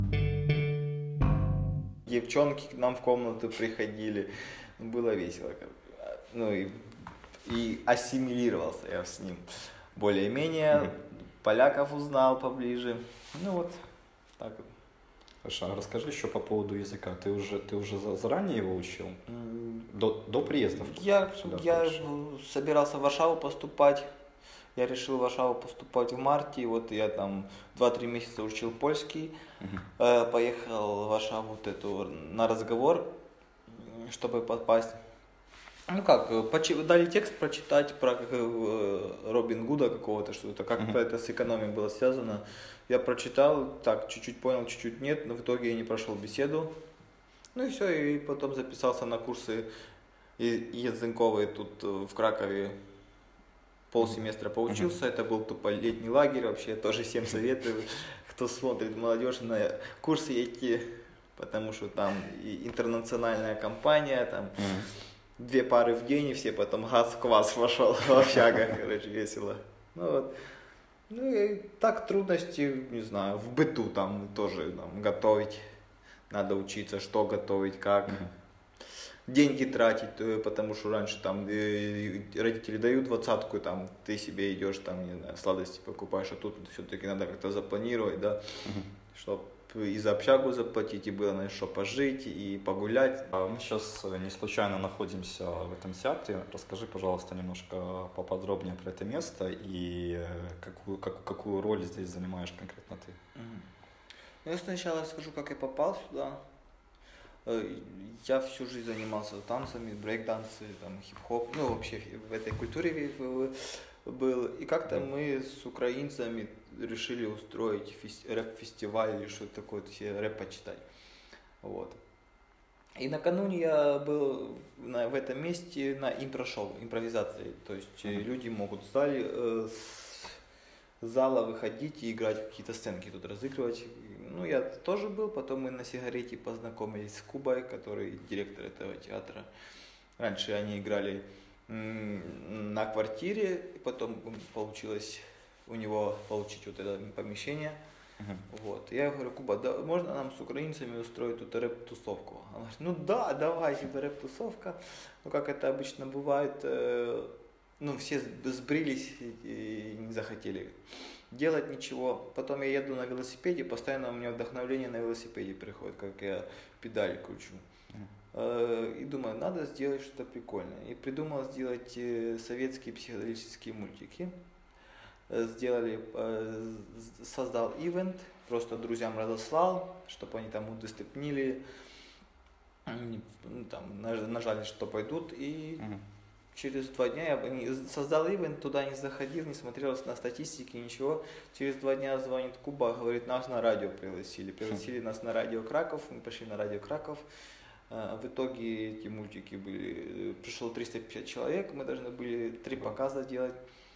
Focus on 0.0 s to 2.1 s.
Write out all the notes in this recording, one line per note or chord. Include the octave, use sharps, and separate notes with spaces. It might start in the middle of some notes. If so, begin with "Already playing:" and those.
Already playing: G#1 G2
D3
D3
G1 F2 C3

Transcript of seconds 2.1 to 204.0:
девчонки к нам в комнату приходили. Было весело. Ну и, и ассимилировался я с ним более-менее. Мгм. Поляков узнал поближе. Ну вот, так вот. Хорошо, а расскажи еще по поводу языка. Ты уже, ты уже за- заранее его учил? До, до приезда в- Я, сюда, я в- собирался в Варшаву поступать. Я решил в Варшаву поступать в марте. Вот я там 2-3 месяца учил польский. Э, Поехал в Варшаву вот эту, на разговор, чтобы попасть. Ну как, э, дали текст прочитать про как, э, Робин Гуда какого-то, что-то, как Мгм. это с экономией было связано. Я прочитал, так, чуть-чуть понял, чуть-чуть нет, но в итоге я не прошел беседу. Ну и все, и потом записался на курсы языковые тут э, в Кракове. Полсеместра поучился, это был тупо летний лагерь, вообще тоже всем советую, кто смотрит молодежь на курсы идти, потому что там и интернациональная компания, там Мгм. Две пары в день, и все потом газ в квас вошел в общагах, короче, весело. Ну вот. Ну и так трудности, не знаю, в быту там тоже там, готовить, надо учиться, что готовить, как. Деньги тратить, э, потому что раньше там э, родители дают двадцатку, там ты себе идешь, там, не знаю, сладости покупаешь, а тут все-таки надо как-то запланировать, да, Мгм. чтобы и за общагу заплатить, и было на что пожить, и погулять. А Мы сейчас э, не случайно находимся в этом театре. Расскажи, пожалуйста, немножко поподробнее про это место и э, какую, как- какую роль здесь занимаешь конкретно ты. Ну, я сначала скажу, как я попал сюда. Э, Я всю жизнь занимался танцами, брейк-дансы, там, хип-хоп, ну, вообще в этой культуре был. И как-то мы с украинцами решили устроить фес- рэп-фестиваль или что-то такое, то есть рэп почитать. Вот. И накануне я был на, в этом месте на импро-шоу, импровизации. То есть э, Мгм. люди могут в зале э, с зала выходить и играть какие-то сценки тут разыгрывать. Ну, я тоже был, потом мы на сигарете познакомились с Кубой, который директор этого театра. Раньше они играли на квартире, потом получилось у него получить вот это помещение. Uh-huh. Вот. Я говорю, Куба, да, можно нам с украинцами устроить тут рэп-тусовку? Она говорит, ну да, давай, типа рэп-тусовка. Ну, как это обычно бывает, э, ну, все сбрились и не захотели делать ничего. Потом я еду на велосипеде, постоянно у меня вдохновление на велосипеде приходит, как я педаль кручу. Э, и думаю, надо сделать что-то прикольное. И придумал сделать э, советские психоделические мультики. Э, сделали, создал ивент, просто друзьям разослал, чтобы они там удоступнили, ну, там, нажали, что пойдут, и угу через два дня я создал ивент, туда не заходил, не смотрел на статистики, ничего. Через два дня звонит Куба, говорит, нас на радио пригласили. Пригласили нас на радио Краков, мы пошли на радио Краков. А, в итоге эти мультики были, пришло 350 человек, мы должны были три показа делать.